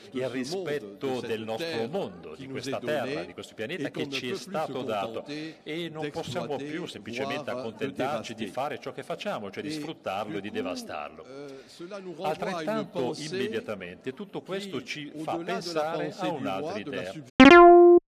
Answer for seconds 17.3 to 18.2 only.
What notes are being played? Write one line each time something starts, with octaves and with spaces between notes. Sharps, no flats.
C4
C#4
F4